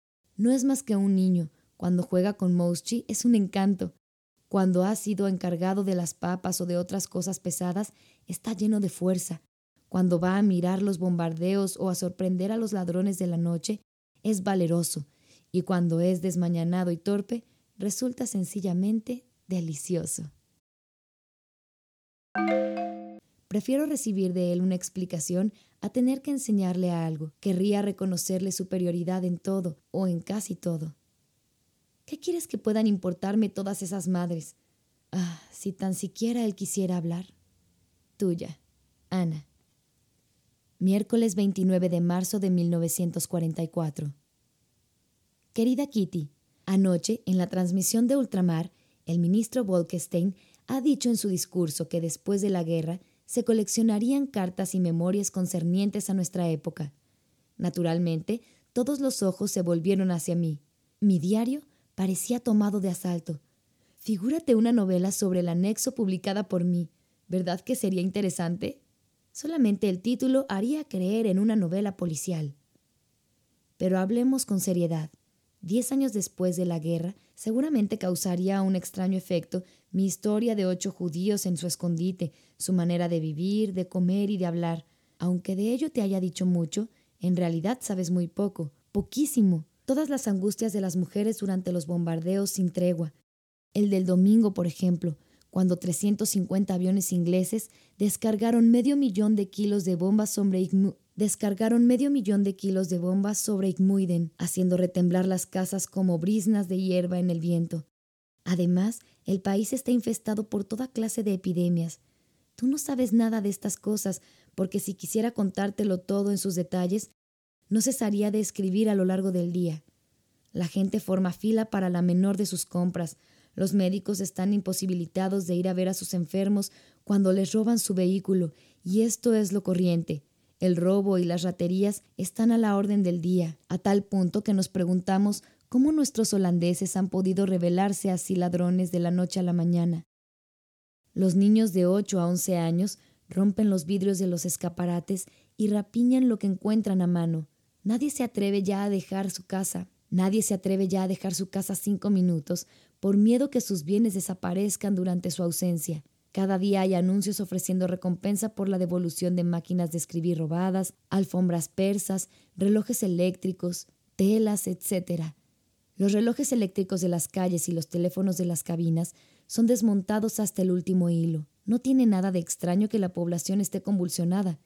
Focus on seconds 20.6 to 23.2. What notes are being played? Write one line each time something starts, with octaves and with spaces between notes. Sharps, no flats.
G#3 E4
C5 E5
F5